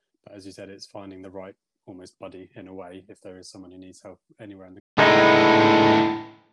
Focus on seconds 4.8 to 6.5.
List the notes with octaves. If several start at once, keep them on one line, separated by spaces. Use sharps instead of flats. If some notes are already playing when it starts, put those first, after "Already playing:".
A2 D3 G#3 B3 D#4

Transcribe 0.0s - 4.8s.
but as you said, it's finding the right almost buddy in a way if there is someone who needs help anywhere in the